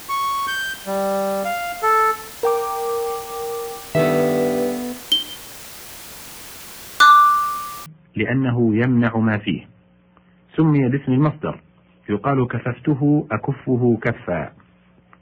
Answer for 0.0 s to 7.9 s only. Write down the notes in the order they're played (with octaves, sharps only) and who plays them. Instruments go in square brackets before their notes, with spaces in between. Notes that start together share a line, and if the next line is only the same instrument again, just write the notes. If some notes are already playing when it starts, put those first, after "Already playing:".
[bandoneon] C#6
G6
G3
F5
A4
[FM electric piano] A#4 G5 D6
[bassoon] G2 [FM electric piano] D#3 [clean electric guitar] B3 A4 E5
[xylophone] G7
D6 F#6